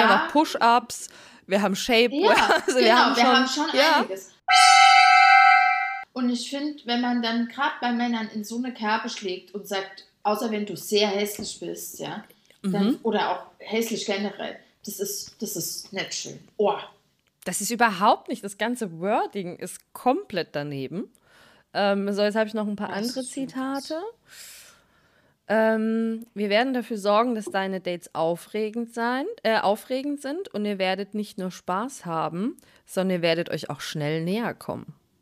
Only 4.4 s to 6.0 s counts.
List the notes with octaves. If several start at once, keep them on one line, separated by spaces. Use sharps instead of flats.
F#5 G5 E6 B6 C7 D7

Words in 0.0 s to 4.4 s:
wir haben auch Push-Ups, wir haben Shapewear. Ja, also genau, wir haben schon, wir haben schon ja, einiges.